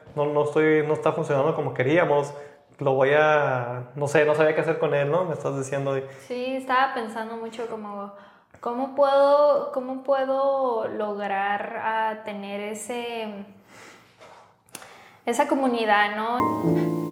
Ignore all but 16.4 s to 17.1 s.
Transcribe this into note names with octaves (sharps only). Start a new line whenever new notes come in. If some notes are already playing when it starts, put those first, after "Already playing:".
Already playing: A2 F#3 A#3 D#4 A#5 C6
E3 A3 D4 F4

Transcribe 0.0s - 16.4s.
no, no, estoy, no está funcionando como queríamos, lo voy a, no sé, no sabía qué hacer con él, ¿no? Me estás diciendo. Sí, estaba pensando mucho como, ¿cómo puedo, cómo puedo lograr a tener ese esa comunidad, ¿no?